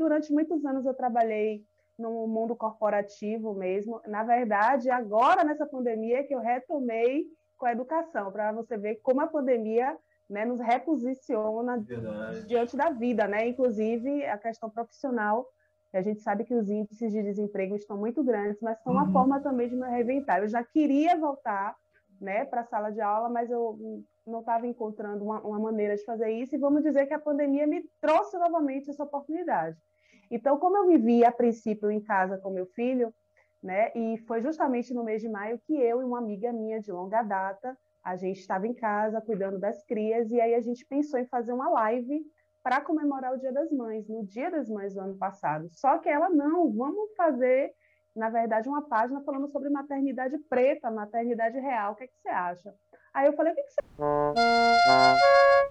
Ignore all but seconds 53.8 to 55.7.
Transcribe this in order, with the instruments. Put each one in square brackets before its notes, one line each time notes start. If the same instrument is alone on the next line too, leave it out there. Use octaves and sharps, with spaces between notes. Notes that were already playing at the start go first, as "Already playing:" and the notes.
[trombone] D3
[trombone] A#3 [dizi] F5
[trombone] C3
C#5